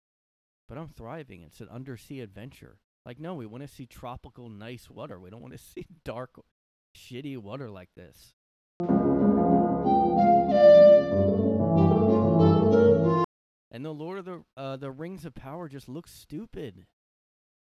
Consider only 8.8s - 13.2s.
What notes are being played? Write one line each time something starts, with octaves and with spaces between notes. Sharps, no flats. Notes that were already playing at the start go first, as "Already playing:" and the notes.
Already playing: F3
C#2
C#3
C#2
F3
C#2
C#3
C#2 G5
F3
C#2 F5
C#3
C#2 D5 F5
F3
C#2
C#3
G2
A3
C#4
E3
G2 G4
A3
C#4 F4
E3
G2 A4
A3
C#4 A#4
E3
F4